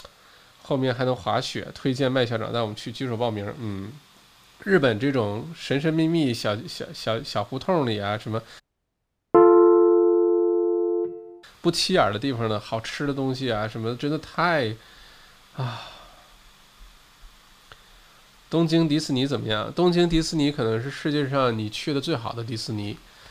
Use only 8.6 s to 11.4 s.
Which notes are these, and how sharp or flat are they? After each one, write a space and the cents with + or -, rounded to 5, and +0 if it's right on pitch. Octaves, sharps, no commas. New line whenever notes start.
F4 -5 A4 +0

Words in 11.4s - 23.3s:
不起眼的地方的好吃的东西啊，什么真的太啊。东京迪士尼怎么样？东京迪士尼可能是世界上你去的最好的迪士尼。